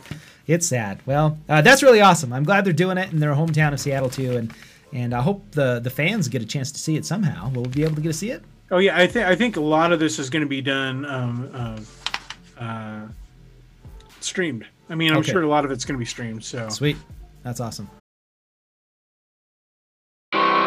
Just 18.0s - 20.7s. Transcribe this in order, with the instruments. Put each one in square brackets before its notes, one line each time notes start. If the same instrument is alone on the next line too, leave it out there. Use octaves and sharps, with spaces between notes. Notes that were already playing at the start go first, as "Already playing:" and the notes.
[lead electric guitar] E3 G3 [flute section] C6 C#6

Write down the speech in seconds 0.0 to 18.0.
But it's sad. Well, uh, that's really awesome. I'm glad they're doing it in their hometown of Seattle too, and and I hope the the fans get a chance to see it somehow. Will we be able to get to see it? Oh yeah, I think I think a lot of this is going to be done um, uh, uh, streamed. I mean, I'm Okay. sure a lot of it's going to be streamed. So Sweet. That's awesome.